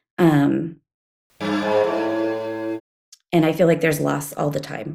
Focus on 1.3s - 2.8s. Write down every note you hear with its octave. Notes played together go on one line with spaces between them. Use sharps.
G2
G#2
A2